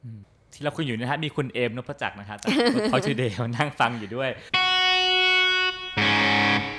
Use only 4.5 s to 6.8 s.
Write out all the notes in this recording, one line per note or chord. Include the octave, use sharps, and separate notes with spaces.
F#4
G#2 C#4